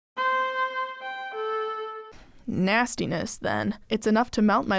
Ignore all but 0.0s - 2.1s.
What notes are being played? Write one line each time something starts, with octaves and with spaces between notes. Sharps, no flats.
C5
G5
A4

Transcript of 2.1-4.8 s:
nastiness, then. It's enough to melt my